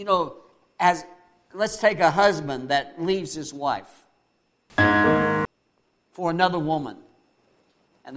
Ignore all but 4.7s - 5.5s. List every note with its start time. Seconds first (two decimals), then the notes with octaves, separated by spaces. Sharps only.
4.78 G#2 G#6
5.04 D#3 A#3